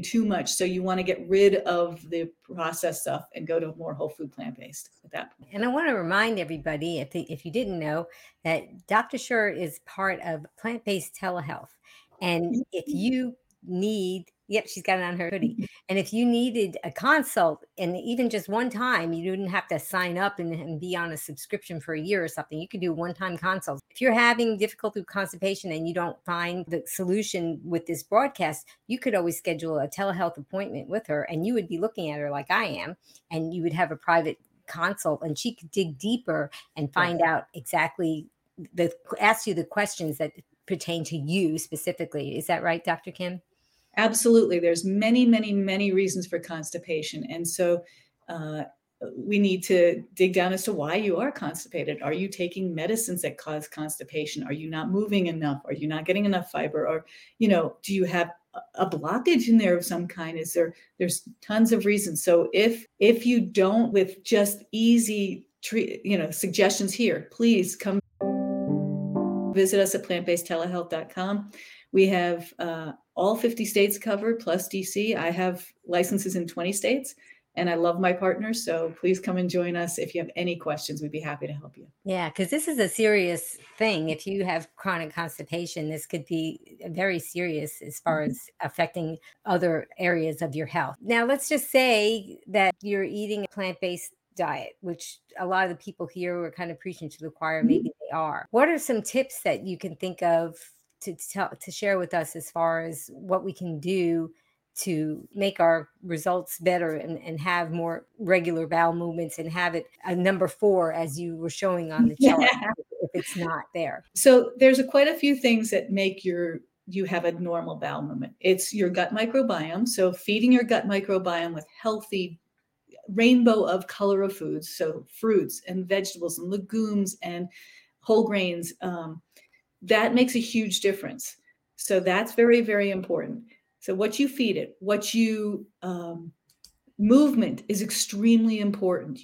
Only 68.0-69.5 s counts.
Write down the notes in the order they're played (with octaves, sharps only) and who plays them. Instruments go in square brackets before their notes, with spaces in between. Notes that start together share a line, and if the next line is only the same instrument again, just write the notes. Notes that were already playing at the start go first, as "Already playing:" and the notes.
[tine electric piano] G3 C4 G4 D5
D3 G3 D4
G3 B3 D4 F4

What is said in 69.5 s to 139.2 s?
visit us at plantbasedtelehealth.com. We have uh, all 50 states covered plus DC. I have licenses in 20 states and I love my partners. So please come and join us. If you have any questions, we'd be happy to help you. Yeah, because this is a serious thing. If you have chronic constipation, this could be very serious as far mm-hmm. as affecting other areas of your health. Now, let's just say that you're eating a plant based diet, which a lot of the people here are kind of preaching to the choir. Maybe mm-hmm. they are. What are some tips that you can think of to tell to share with us as far as what we can do to make our results better and, and have more regular bowel movements and have it a number four as you were showing on the chart yeah. if it's not there. So there's a, quite a few things that make your you have a normal bowel movement. It's your gut microbiome. So feeding your gut microbiome with healthy rainbow of color of foods so fruits and vegetables and legumes and whole grains um, that makes a huge difference. So that's very, very important. So what you feed it, what you um, movement is extremely important.